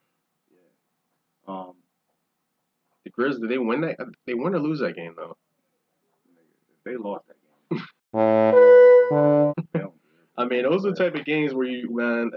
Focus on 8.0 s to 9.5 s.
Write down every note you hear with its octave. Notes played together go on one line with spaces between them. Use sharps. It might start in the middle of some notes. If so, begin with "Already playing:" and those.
A2
B4
D3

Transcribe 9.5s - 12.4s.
they don't deserve it. I mean, those are the type of games where you, man.